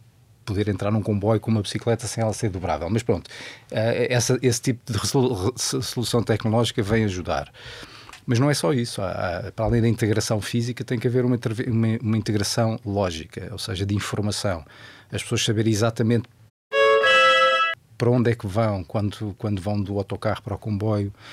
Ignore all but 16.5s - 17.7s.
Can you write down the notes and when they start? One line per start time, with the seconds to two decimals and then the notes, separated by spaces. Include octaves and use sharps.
16.73 A4 C#5
17.03 C5 E5 G#6 F#7